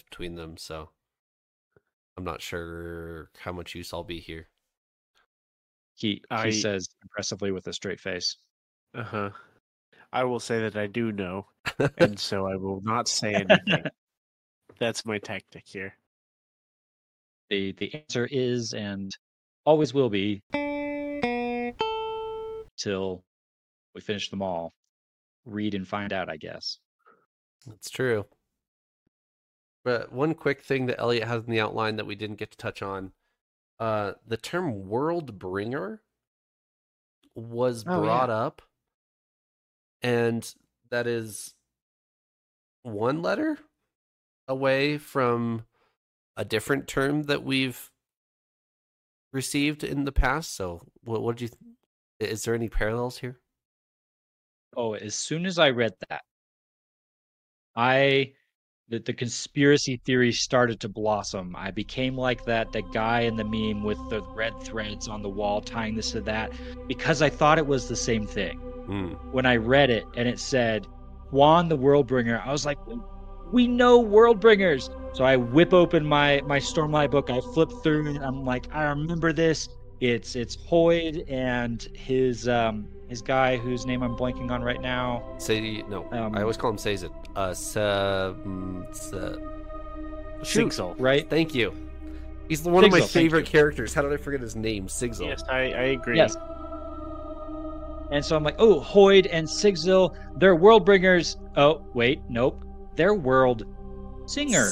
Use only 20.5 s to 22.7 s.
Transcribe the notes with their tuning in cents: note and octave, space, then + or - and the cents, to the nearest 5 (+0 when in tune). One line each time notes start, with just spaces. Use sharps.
D4 -25
B3 -40
A4 +10